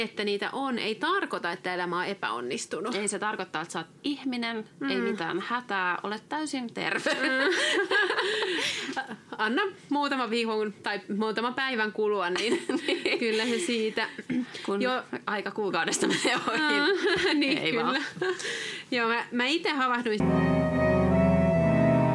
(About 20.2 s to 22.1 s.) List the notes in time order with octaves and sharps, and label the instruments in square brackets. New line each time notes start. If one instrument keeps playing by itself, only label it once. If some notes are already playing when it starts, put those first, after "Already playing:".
Already playing: [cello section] E2 C3 F#3 A3
D#5
E2 C3 F#3 D#5
E5
E2 C3 E3 A3 D#4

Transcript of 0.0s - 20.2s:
että niitä on, ei tarkoita, että elämä on epäonnistunut. Ei se tarkoita, että sä oot ihminen, mm. ei mitään hätää, olet täysin terve. Mm. Anna muutama viikon tai muutama päivän kulua, niin, niin. kyllä se siitä. Kun jo. aika kuukaudesta menee ohi. niin, ei kyllä. Vaan. Joo, mä, mä itse havahduin